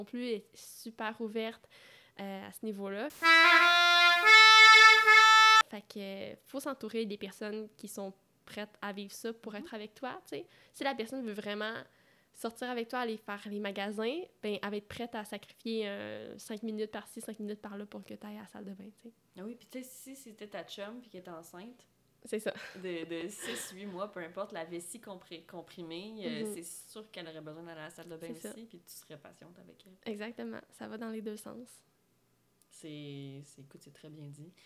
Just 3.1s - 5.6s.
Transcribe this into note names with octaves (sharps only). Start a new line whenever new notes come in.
E4
F4
E4
F4
A4
A4